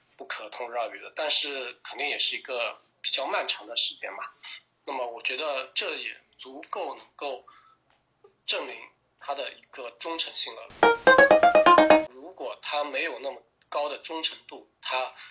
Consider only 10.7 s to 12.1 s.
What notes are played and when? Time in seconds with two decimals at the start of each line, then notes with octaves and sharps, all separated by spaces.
10.83 A#4
11.07 C5
11.18 C#5
11.31 D#5
11.43 F5
11.55 D#5
11.66 F4
11.78 D#4
11.90 D#4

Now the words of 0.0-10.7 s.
不可同日而语的，但是肯定也是一个比较漫长的时间嘛。那么我觉得这也足够能够证明他的一个忠诚性了。